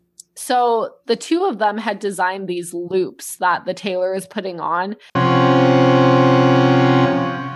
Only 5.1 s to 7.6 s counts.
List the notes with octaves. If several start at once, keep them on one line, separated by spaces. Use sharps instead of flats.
C3 F3 C#4 F#5